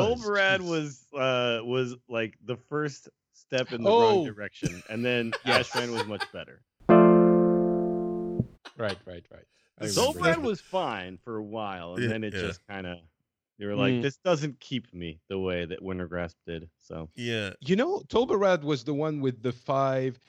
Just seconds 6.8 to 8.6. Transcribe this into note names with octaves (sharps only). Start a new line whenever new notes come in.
F3 A3 F4 C5 D5 E5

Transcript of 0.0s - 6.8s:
Tolbarad Jeez. was uh was like the first step in the Oh. wrong direction, and then Yes. Ashran was much better.